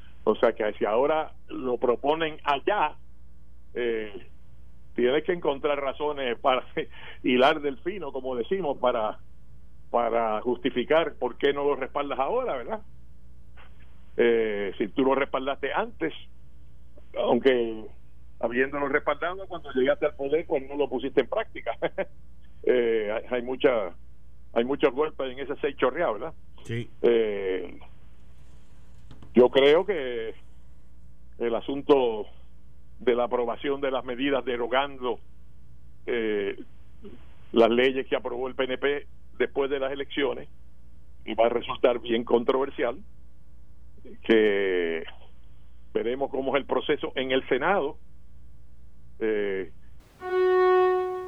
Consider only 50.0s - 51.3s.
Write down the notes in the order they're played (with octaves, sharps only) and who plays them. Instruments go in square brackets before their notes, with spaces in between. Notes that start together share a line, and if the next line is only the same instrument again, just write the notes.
[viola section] F#4